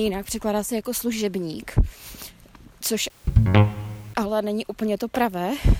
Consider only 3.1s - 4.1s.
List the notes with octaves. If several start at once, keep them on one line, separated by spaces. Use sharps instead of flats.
C#3
A2
F#2
G#2